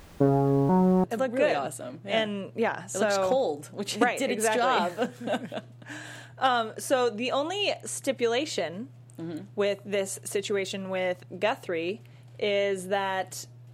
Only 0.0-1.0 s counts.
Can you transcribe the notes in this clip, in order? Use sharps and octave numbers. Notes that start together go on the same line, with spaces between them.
C#3
F#3